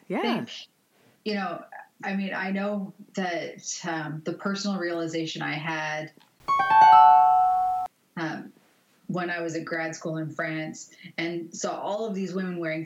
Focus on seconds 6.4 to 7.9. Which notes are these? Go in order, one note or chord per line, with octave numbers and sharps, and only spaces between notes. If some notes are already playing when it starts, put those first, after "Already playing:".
C#6
G5
A5
F#5
E6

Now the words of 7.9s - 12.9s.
um, when I was at grad school in France and saw all of these women wearing